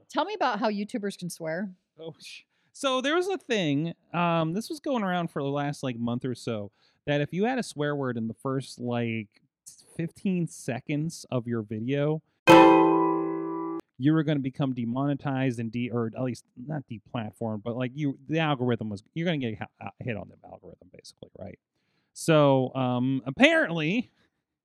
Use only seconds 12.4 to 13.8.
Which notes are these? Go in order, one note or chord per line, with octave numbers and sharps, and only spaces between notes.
E3 G3 A4 C5 B5 D#7